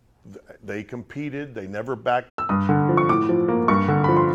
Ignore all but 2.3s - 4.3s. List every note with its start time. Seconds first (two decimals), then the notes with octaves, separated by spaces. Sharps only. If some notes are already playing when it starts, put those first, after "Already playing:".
2.38 E6
2.49 G2 D#6
2.69 D3
2.89 F3
2.97 C#6
3.09 A2 D6
3.29 F3
3.48 A#3
3.68 G2 C#6
3.88 D3
4.04 F3 B5
4.16 C6